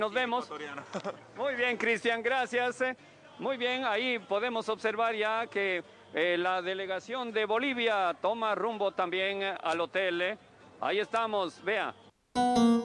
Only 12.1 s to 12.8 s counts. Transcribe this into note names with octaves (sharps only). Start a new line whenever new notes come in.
B3
A#3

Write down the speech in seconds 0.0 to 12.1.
Nos vemos. Muy bien, Cristian, gracias. Muy bien, ahí podemos observar ya que eh, la delegación de Bolivia toma rumbo también al hotel. eh. Ahí estamos, vea,